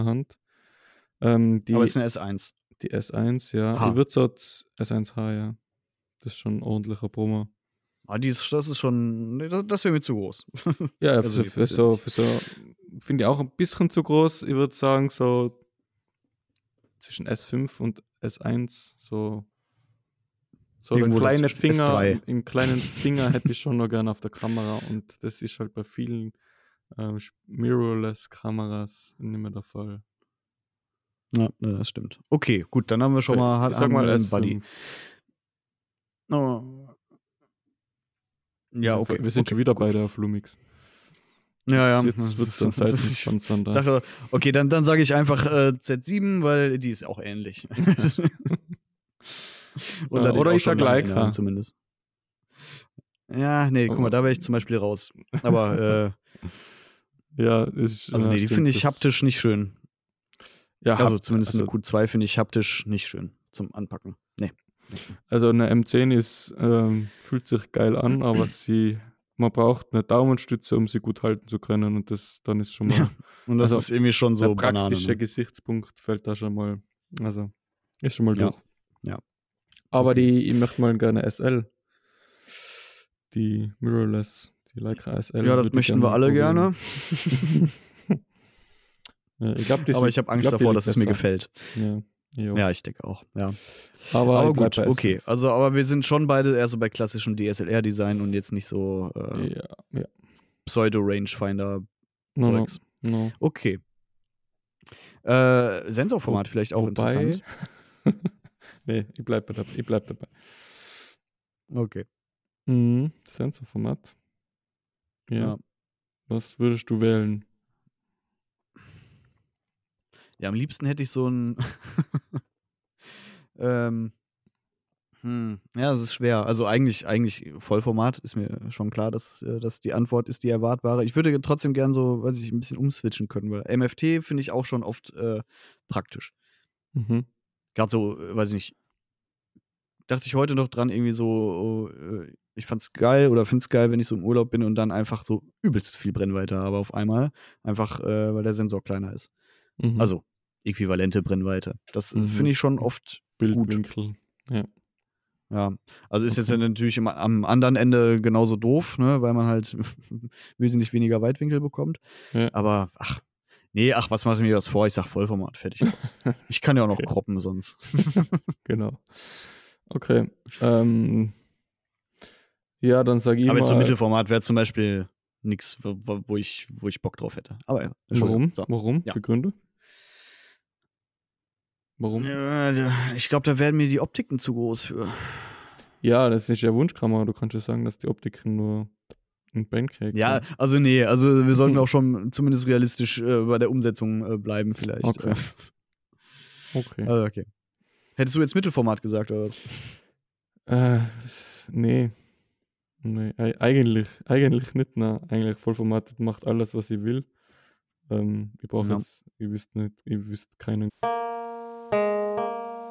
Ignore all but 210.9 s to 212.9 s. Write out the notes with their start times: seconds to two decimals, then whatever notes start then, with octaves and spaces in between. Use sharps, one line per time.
211.03 A#3
211.92 G#3
212.37 A#3